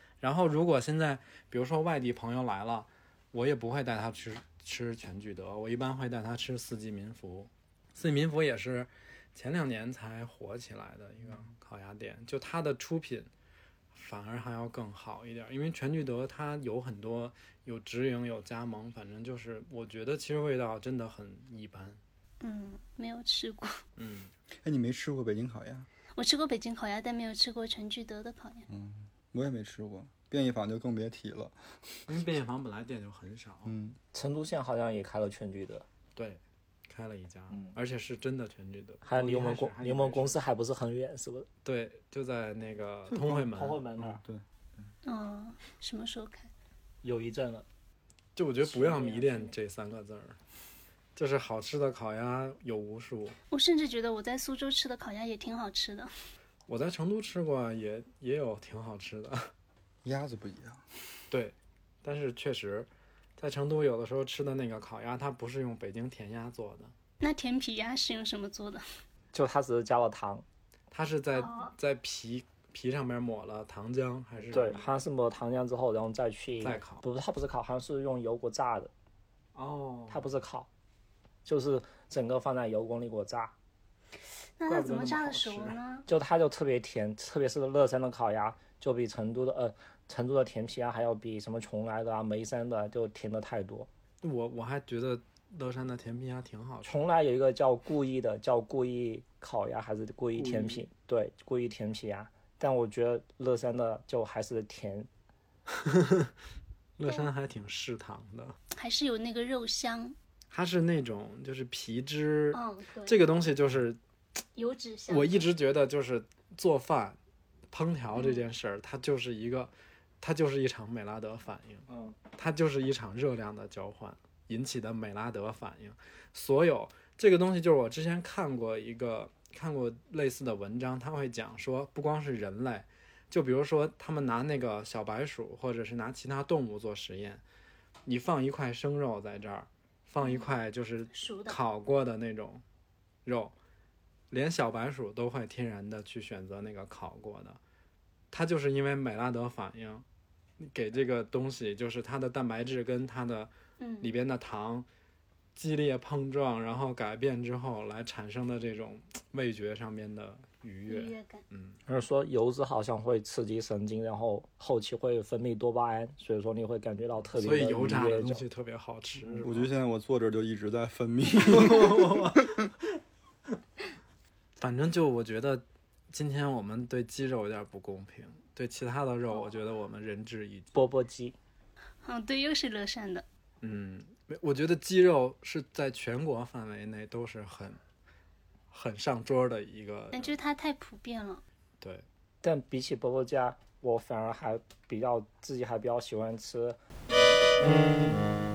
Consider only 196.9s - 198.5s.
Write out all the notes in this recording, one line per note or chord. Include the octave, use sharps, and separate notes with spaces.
B4 D5 D#5
D3 D#3
G#2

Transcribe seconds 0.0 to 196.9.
然后，如果现在比如说外地朋友来了，我也不会带他去吃全聚德，我一般会带他吃四季民福。四季民福也是前两年才火起来的一个烤鸭店，就它的出品反而还要更好一点，因为全聚德它有很多有直营有加盟，反正就是我觉得其实味道真的很一般。嗯，没有吃过。嗯，哎，你没吃过北京烤鸭？我吃过北京烤鸭，但没有吃过全聚德的烤鸭。嗯我也没吃过，便宜坊就更别提了。因为便宜坊本来店就很少，嗯，成都县好像也开了全聚德，对，开了一家，嗯而且是真的全聚德，还离我们公还离我们公司还不是很远，是不是？对，就在那个通惠门，通惠门那儿对，嗯，什么时候开？有一阵了。就我觉得不要迷恋这三个字儿，就是好吃的烤鸭有无数。我甚至觉得我在苏州吃的烤鸭也挺好吃的。我在成都吃过，也也有挺好吃的，鸭子不一样。对，但是确实，在成都有的时候吃的那个烤鸭，它不是用北京甜鸭做的，那甜皮鸭是用什么做的？就它只是加了糖，它是在哦在皮皮上面抹了糖浆，还是对，好像是抹糖浆之后，然后再去再烤不是，它不是烤，好像是用油锅炸的，哦，它不是烤，就是整个放在油锅里给我炸，那它怎么炸的熟呢？就它就特别甜，特别是乐山的烤鸭，就比成都的呃成都的甜皮鸭还要比什么邛崃的啊、眉山的就甜的太多。我我还觉得乐山的甜皮鸭挺好吃。邛崃有一个叫故意的，叫故意烤鸭还是故意甜皮？对，故意甜皮鸭。但我觉得乐山的就还是甜，乐山还挺嗜糖的，还是有那个肉香？它是那种就是皮脂，嗯，对，这个东西就是油脂香。我一直觉得就是做饭、烹调这件事儿，它就是一个，它就是一场美拉德反应，嗯，它就是一场热量的交换引起的美拉德反应。所有这个东西，就是我之前看过一个看过类似的文章，他会讲说，不光是人类，就比如说他们拿那个小白鼠，或者是拿其他动物做实验，你放一块生肉在这儿，放一块就是。烤过的那种肉，连小白鼠都会天然的去选择那个烤过的，它就是因为美拉德反应，给这个东西就是它的蛋白质跟它的嗯，里边的糖激烈碰撞，然后改变之后来产生的这种味觉上面的愉愉悦。感。嗯，然后说油脂好像会刺激神经，然后后期会分泌多巴胺，所以说你会感觉到特别的所以油炸的愉悦东西特别好吃。我觉得现在我坐着就一直在分泌。反正就我觉得，今天我们对鸡肉有点不公平，对其他的肉，我觉得我们仁至义尽。钵钵鸡。嗯，对，又是乐山的。嗯，我觉得鸡肉是在全国范围内都是很很上桌的一个。但就是它太普遍了。对，但比起钵钵鸡啊，我反而还比较自己还比较喜欢吃